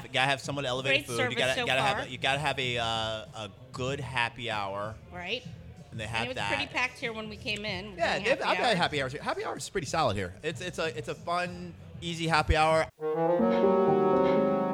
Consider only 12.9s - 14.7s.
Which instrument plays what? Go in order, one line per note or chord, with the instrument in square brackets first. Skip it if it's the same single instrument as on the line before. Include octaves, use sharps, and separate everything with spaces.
[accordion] D#3
E3
F3
[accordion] F#3 [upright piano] A#3
[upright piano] G3
D#3
C4
G#3